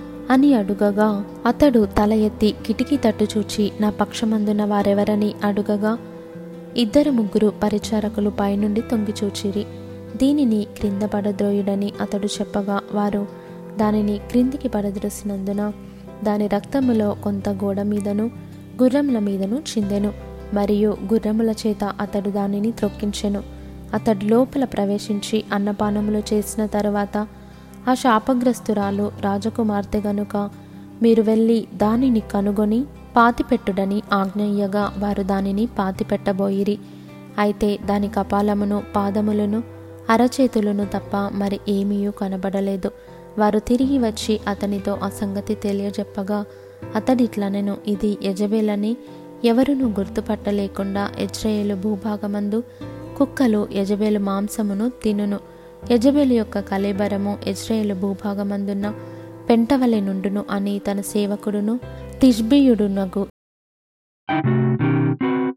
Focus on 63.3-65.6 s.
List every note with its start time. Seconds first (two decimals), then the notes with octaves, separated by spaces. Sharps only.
64.29 D3 D#4 E4 G5
64.44 C3 A3 F#4
64.79 B2 D#3 C#4 G4
65.21 C4 F#4 B4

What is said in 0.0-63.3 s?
అని అడుగగా అతడు తల ఎత్తి కిటికీ తట్టు చూచి నా పక్షమందున వారెవరని? అడుగగా ఇద్దరు ముగ్గురు పరిచారకులు పైనుండి తొంగిచూచిరి. దీనిని క్రింద పడద్రోయుడని అతడు చెప్పగా వారు దానిని క్రిందికి పడద్రోసినందున దాని రక్తములో కొంత గోడ మీదను గుర్రముల మీదను చిందెను. మరియు గుర్రముల చేత అతడు దానిని త్రొక్కించెను. అతడు లోపల ప్రవేశించి అన్నపానములు చేసిన తరువాత ఆ శాపగ్రస్తురాలు రాజకుమార్తె గనుక మీరు వెళ్ళి దానిని కనుగొని పాతిపెట్టుడని ఆజ్ఞయ్యగా వారు దానిని పాతిపెట్టబోయిరి. అయితే దాని కపాలమును పాదములను అరచేతులను తప్ప మరి ఏమీయూ కనబడలేదు. వారు తిరిగి వచ్చి అతనితో ఆ సంగతి తెలియజెప్పగా అతడిట్లనెను ఇది యజబేలని ఎవరును గుర్తుపట్టలేకుండా ఎజ్రయేలు భూభాగమందు కుక్కలు యజబేలు మాంసమును తినును. యజబేలు యొక్క కలేబరము ఇజ్రాయేలు భూభాగమందున్న పెంటవలె నుండును అని తన సేవకుడును తిష్బీయుడునగు